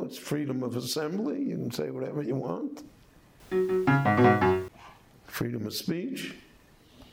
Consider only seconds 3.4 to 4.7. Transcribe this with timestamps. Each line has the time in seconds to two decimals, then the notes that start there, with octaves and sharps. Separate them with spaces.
3.51 F#3
3.69 F#3
3.87 C#3
4.05 G#2
4.17 B2
4.24 G#2
4.41 F#2